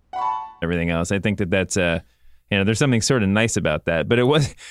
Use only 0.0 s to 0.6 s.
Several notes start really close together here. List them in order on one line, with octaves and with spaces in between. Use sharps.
F#5 B5 C#6 A5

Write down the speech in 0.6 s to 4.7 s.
everything else. I think that that's, uh, you know, there's something sort of nice about that. But it was,